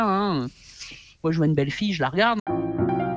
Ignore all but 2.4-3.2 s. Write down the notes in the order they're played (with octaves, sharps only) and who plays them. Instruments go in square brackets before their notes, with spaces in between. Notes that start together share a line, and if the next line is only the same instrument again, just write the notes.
[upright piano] A1 A2 F3 G5
C2 A#2 F#3
G5
F5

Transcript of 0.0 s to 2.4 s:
Hein. Moi, je vois une belle fille, je la regarde.